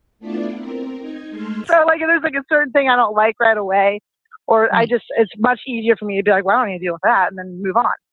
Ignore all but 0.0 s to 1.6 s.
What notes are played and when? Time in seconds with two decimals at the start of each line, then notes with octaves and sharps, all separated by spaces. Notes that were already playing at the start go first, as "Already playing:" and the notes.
0.19 A3 B3 D4 E4 F4 D5
0.56 C4 A#4
0.99 D#4 G#6
1.30 G#3 A3 A4 C6 F6 G#6